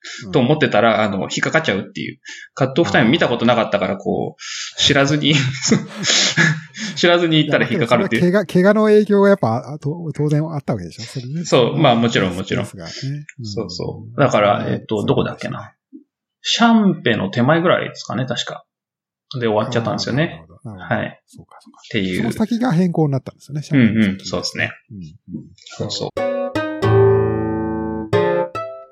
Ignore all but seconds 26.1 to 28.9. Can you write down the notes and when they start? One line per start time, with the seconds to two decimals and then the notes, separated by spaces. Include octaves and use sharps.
26.17 B3 C#5
26.55 D#4
26.82 E2 A2 G4
28.13 D3 F3 G#4
28.55 E5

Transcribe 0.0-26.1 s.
と思ってたら、あの、引っかかっちゃうっていう。カットオフタイム見たことなかったから、こう、知らずに、知らずに行ったら引っかかるっていう。怪我、怪我の影響がやっぱ、当然あったわけでしょ？それね。そうまあもちろんもちろんそうそう。だから、えっと、どこだっけな。シャンペの手前ぐらいですかね、確か。で終わっちゃったんですよね。。は。はいそうか、そうか。ていう。その先が変更になったんですよね。うんうん、そうですね。うんうんそうそう。